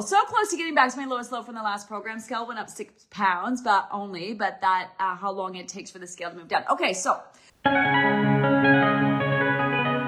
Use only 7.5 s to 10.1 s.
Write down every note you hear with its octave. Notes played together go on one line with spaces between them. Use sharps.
C#4 G#5
F#5
C#3 G#5
B5
G#3
C#3
C#4
C#3 G#5
F#5
G#3 D#5
C#3
C#3 C#5
C#5
C#3 B4
B3 G#4
B4
B3
D#5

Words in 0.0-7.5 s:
So close to getting back to my lowest low from the last program. Scale went up six pounds, but only, but that, uh, how long it takes for the scale to move down. Okay. So,